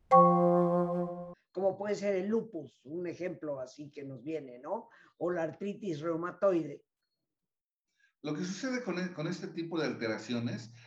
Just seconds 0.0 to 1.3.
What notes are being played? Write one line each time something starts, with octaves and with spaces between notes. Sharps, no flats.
F3 C5 G5 C#6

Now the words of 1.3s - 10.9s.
como puede ser el lupus, un ejemplo así que nos viene, ¿no? O la artritis reumatoide. Lo que sucede con, e, con, este tipo de alteraciones